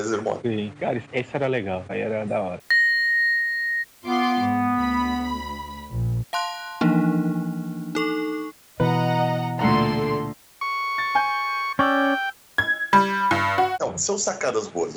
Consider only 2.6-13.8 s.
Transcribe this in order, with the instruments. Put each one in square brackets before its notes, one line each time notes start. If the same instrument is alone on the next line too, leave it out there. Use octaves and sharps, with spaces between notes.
[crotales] A#6
[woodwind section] B3 [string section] F4 C6 D6
[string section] G#2
D2 B5
A#1
[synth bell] F5 A5 C6 F#6
E3 F3 A#3 D4 D#4
D#4 A4 C#6
[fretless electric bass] B2 E3 [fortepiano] B4 [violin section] D#5 F#5 A#5
[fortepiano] D2 F#5 A#5 [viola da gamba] A#2 D3 A3 [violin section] A4 C6
[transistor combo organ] C#6
[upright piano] A6
G#5 G6
[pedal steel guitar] C#4 D5 [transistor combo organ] G5 [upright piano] C#6 E6
[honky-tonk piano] G#6
G3
G2
F#4